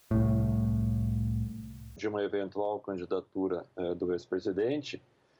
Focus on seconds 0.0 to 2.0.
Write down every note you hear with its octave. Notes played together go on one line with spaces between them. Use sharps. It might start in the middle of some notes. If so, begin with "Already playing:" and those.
C2 A2